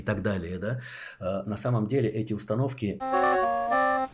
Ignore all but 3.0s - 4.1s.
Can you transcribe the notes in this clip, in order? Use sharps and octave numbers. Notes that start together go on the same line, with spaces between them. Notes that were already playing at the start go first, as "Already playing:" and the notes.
Already playing: C4
F#4 C#5
D5
C#5
A#3
C4 D5